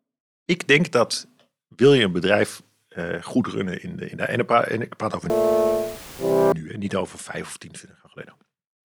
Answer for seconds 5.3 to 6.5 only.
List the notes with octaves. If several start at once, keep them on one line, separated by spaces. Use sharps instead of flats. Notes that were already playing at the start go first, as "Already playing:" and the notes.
Already playing: A#2 A3
C3 E3 G3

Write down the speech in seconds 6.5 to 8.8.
nu en niet over vijf of tien, twintig jaar geleden.